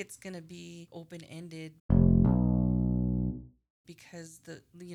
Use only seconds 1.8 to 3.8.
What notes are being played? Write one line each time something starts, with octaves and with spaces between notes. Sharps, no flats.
F1
B1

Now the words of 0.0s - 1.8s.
it's going to be open ended